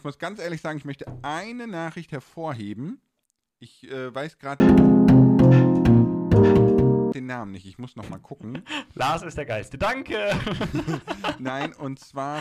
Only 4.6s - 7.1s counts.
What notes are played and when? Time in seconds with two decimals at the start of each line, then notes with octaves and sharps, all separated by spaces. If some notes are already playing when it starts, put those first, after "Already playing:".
Already playing: C3 F3 G#3
4.69 D#3
4.77 D3
5.08 C3
5.39 C3 F3 C4 D#4
5.85 A#2
6.31 G#2 G3 A#3 D#4
6.55 A#2
6.78 C3